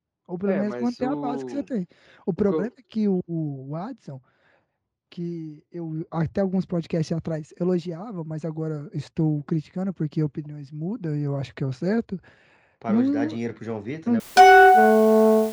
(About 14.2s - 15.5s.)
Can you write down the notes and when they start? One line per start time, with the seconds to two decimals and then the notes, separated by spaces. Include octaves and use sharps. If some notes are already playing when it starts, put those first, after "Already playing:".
14.37 G4 F#5
14.76 A3